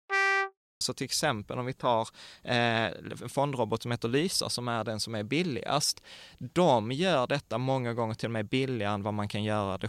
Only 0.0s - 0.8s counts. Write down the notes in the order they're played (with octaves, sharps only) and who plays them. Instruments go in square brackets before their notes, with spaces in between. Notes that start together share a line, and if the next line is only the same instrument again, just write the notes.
[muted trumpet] G4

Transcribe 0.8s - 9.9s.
Så till exempel om vi tar eh, fondrobot som heter Lysa, som är den som är billigast. De gör detta många gånger till och med billigare än vad man kan göra det